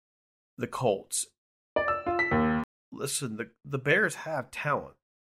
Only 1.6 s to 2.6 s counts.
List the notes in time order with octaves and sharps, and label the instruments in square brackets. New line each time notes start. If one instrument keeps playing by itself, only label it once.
[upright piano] D5
E6
F4
B6
D#2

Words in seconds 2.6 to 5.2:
Listen, the the Bears have talent.